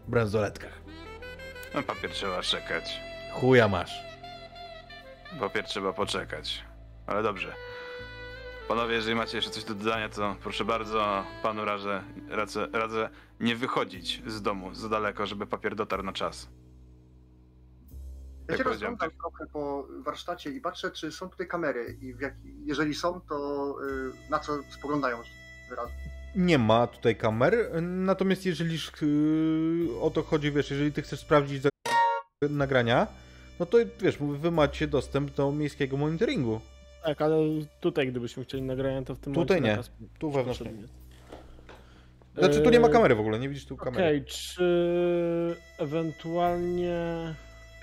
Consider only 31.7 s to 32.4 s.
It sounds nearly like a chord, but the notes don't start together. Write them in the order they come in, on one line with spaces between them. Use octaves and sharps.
A#4 A#5 C#5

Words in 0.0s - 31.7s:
bransoletkach. Na papier trzeba czekać. Chuja masz. Papier trzeba poczekać. Ale dobrze. Panowie, jeżeli macie jeszcze coś do dodania, to proszę bardzo, panu radzę, radzę, radzę nie wychodzić z domu za daleko, żeby papier dotarł na czas. Ja powiedziałem, rozglądam trochę po warsztacie i patrzę, czy są tutaj kamery i w jak, jeżeli są, to y, na co spoglądają wyraźnie. Nie ma tutaj kamer, natomiast jeżeli yy, o to chodzi, wiesz, jeżeli ty chcesz sprawdzić